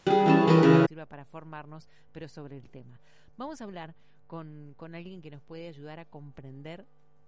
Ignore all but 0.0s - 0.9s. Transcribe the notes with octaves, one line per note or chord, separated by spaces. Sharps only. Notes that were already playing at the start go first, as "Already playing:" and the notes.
G3 G#4
E3 C#4 A5
E3 A#4 B4 D#5
C#3 E3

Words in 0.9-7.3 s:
sirva para formarnos, pero sobre el tema. Vamos a hablar con, con alguien que nos puede ayudar a comprender